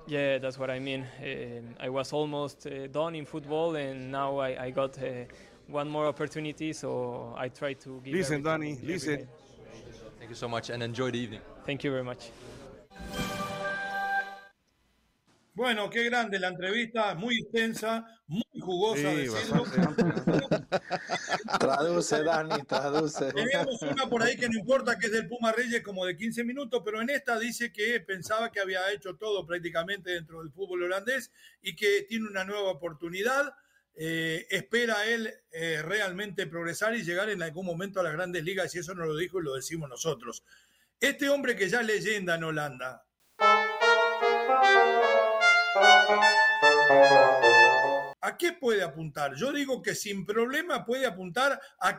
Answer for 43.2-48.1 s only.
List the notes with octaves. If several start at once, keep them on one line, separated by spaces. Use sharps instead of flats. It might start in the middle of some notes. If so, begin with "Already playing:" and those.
G#3 A4
A3 A#4
A#3 G#4
C4
G4
A#3
A#3
A3 C#5
F5
G3
G#3 F#5
G#3
A5
D3 A5
C#3
G#5
C#3
C3
A#2 A5
C3
C#3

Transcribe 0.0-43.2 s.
Yeah, that's what I mean. Uh, I was almost uh, done in football, and now I, I got uh, one more opportunity, so I try to give. Listen, Danny, listen. Thank you so much, and enjoy the evening. Thank you very much. Bueno, qué grande la entrevista, muy extensa, muy jugosa. traduce, Dani, traduce. Teníamos una por ahí que no importa, que es del Puma Reyes, como de 15 minutos, pero en esta dice que pensaba que había hecho todo prácticamente dentro del fútbol holandés y que tiene una nueva oportunidad. Eh, espera él eh, realmente progresar y llegar en algún momento a las grandes ligas, y eso no lo dijo y lo decimos nosotros. Este hombre que ya es leyenda en Holanda,